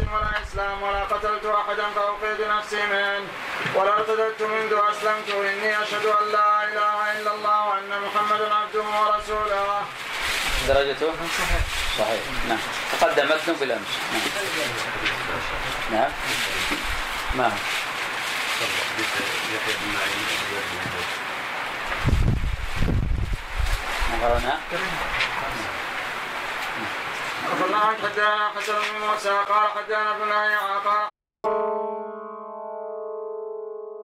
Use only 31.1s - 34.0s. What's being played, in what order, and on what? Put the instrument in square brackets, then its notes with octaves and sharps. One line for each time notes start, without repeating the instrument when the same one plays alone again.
[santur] G#3 A3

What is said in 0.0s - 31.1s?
ولا إسلام ولا قتلت أحدا فاوقيت نفسي منه ولا ارتدت منذ أسلمت. إني أشهد أن لا إله إلا الله وأن محمدا عبده ورسوله. درجته؟ صحيح. صحيح نعم. تقدم متن بالأمس. نعم. نعم. قرأناه؟ أخبرنا عن حدانا حسن بن موسى قال حدانا ابن قال